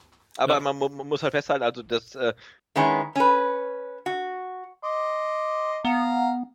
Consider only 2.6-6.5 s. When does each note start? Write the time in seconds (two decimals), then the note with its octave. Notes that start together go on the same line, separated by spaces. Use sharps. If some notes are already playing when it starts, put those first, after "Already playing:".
2.76 D#3 G#3 B3 C#4 E4
3.16 C#4 B4
4.06 F#4
4.83 D#5 C6 D6
5.85 B3 F5 A#5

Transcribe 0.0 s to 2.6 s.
aber ja. Man, man, muss halt festhalten, also das äh,